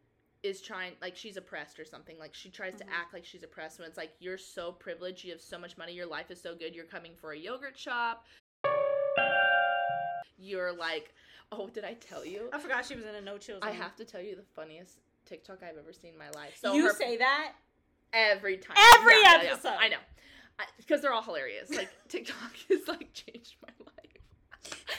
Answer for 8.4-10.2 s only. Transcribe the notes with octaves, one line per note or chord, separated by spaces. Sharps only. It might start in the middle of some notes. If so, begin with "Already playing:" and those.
C#5 D5
F5 G5